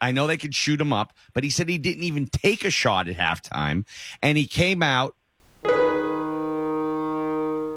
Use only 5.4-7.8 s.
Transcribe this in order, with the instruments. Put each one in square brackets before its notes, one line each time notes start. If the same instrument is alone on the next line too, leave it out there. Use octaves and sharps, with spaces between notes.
[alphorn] D#3 [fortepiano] G#4 B4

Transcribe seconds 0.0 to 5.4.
I know they could shoot him up, but he said he didn't even take a shot at halftime. And he came out